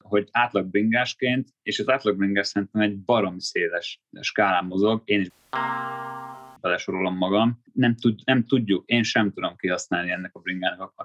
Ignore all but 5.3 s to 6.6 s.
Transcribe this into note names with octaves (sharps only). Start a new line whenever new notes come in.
C3 A#3